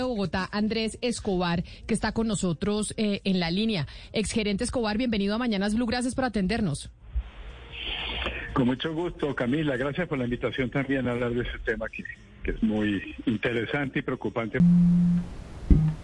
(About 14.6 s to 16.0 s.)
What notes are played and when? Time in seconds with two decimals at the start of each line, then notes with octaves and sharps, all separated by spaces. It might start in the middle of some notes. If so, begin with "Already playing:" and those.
Already playing: F3
15.71 D#3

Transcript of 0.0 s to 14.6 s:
de Bogotá, Andrés Escobar, que está con nosotros eh, en la línea. Exgerente Escobar, bienvenido a Mañanas Blue, gracias por atendernos. Con mucho gusto, Camila. Gracias por la invitación también a hablar de ese tema que, que es muy interesante y preocupante